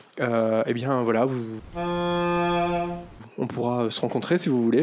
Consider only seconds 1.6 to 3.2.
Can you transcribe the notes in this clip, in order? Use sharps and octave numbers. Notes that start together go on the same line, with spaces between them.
F3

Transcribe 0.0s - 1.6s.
euh, eh bien voilà, vous,